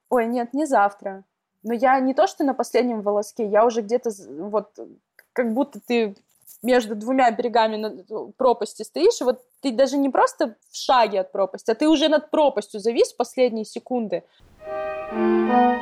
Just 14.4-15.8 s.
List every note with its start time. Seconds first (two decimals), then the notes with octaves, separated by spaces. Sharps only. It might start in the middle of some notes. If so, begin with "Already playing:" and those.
14.62 G4 D#5
15.10 A3 F4 G4
15.48 B3 D#5 A#5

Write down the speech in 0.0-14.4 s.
Ой, нет, не завтра. Но я не то, что на последнем волоске, я уже где-то вот как будто ты между двумя берегами пропасти стоишь, и вот ты даже не просто в шаге от пропасти, а ты уже над пропастью завис в последние секунды,